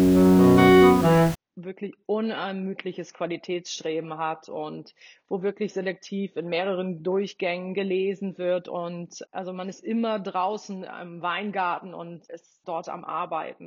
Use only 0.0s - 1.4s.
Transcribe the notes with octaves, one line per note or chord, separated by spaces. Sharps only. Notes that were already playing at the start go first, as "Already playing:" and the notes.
Already playing: F#2
F#3
B2
F#4
B3
E3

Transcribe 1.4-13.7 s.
wirklich unermüdliches Qualitätsstreben hat und wo wirklich selektiv in mehreren Durchgängen gelesen wird und also man ist immer draußen im Weingarten und ist dort am Arbeiten.